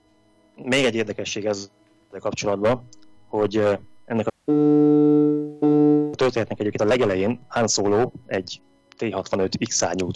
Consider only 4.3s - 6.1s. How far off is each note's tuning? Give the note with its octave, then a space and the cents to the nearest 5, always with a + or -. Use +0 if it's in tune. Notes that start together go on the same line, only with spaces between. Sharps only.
D3 +20
D3 +20